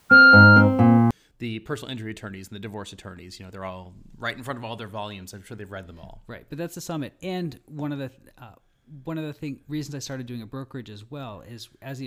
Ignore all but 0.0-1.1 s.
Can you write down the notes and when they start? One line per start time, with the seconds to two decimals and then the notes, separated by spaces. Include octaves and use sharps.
0.10 C4 F6
0.33 G#2
0.56 C4
0.79 A#2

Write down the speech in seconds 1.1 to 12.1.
the personal injury attorneys and the divorce attorneys, you know, they're all right in front of all their volumes. I'm sure they've read them all. Right, but that's the summit. And one of the uh, one of the thing reasons I started doing a brokerage as well is as the